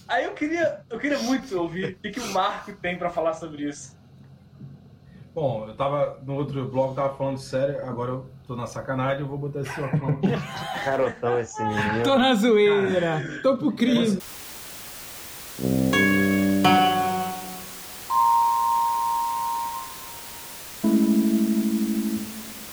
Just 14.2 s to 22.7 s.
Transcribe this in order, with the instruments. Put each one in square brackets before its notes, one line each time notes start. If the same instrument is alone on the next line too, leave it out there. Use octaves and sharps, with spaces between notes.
[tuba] C2
[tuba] G2 [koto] C#5
[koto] F#3
[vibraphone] A#5 C6
[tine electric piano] G#3 A3 C#4 E4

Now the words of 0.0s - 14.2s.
Aí eu queria, eu queria muito ouvir o que que o Marco tem para falar sobre isso. Bom, eu tava no outro blog, tava falando sério, agora eu tô na sacanagem, eu vou botar esse óculos. Garotão esse menino. Tô na zoeira, tô pro crime.